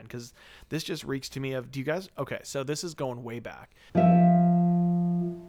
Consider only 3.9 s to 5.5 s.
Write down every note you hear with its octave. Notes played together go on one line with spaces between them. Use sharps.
F3 E5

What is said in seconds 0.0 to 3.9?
Because this just reeks to me of do you guys. Okay, so this is going way back.